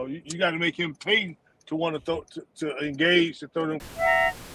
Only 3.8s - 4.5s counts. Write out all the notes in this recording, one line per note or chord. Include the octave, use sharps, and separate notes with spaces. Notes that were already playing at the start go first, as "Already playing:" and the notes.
E5 F#5 A#5